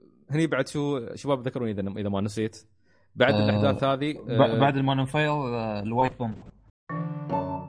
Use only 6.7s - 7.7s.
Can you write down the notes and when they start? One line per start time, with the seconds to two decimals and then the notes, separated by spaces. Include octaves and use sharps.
6.89 D3 E3 D4
7.29 F#2 A5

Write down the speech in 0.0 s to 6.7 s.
هني بعد شو شباب ذكروني إذا إذا ما نسيت. بعد آه، الأحداث هذه آه بعد ال Man on Fire آه، ال White Mamba